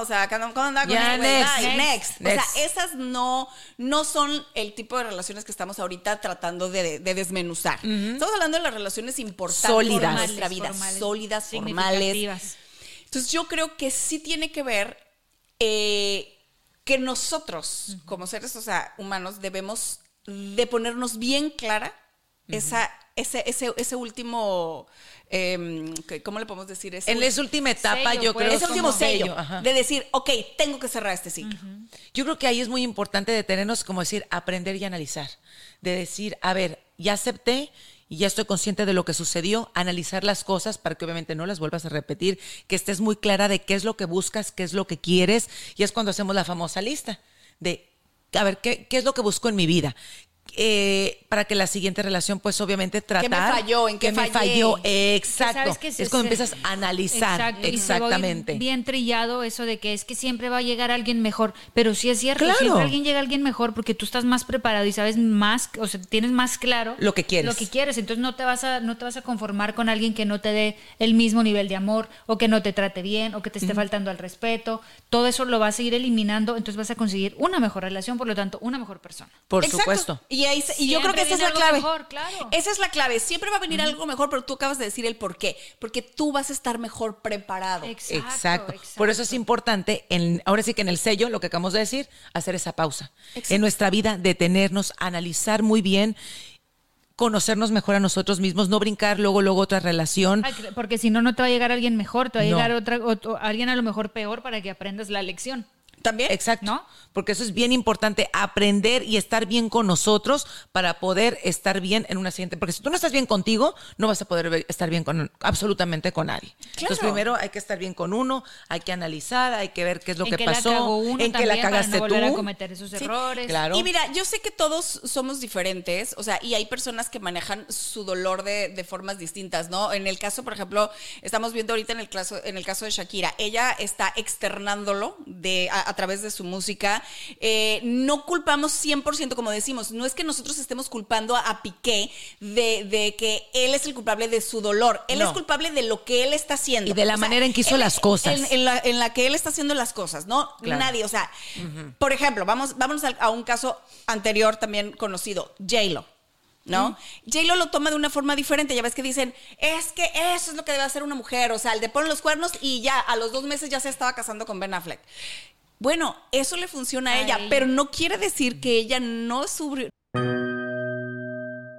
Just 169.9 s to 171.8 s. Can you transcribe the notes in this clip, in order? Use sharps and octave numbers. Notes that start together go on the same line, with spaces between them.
B2 D#5 G6